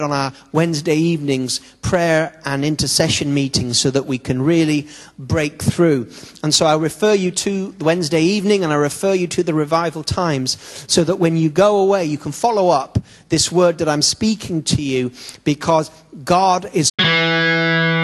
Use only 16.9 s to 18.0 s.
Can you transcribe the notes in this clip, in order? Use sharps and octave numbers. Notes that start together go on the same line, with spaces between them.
F#3
E3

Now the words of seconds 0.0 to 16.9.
on our Wednesday evenings prayer and intercession meetings so that we can really break through. And so I refer you to Wednesday evening and I refer you to the revival times so that when you go away, you can follow up this word that I'm speaking to you because God is